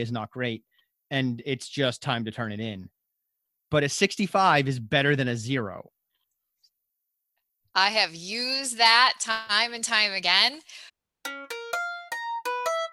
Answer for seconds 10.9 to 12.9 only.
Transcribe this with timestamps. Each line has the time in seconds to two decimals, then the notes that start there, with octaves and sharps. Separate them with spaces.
11.25 C#4
11.50 A#4
11.73 F5
12.12 A#5
12.45 B4
12.66 E5